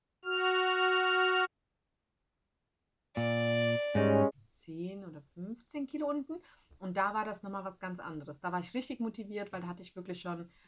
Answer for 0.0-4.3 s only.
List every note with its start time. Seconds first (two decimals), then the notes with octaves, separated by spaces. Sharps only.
0.25 F#4 F6
3.17 A#2 D5
3.95 G#2 G3 G#3 C#4 D#4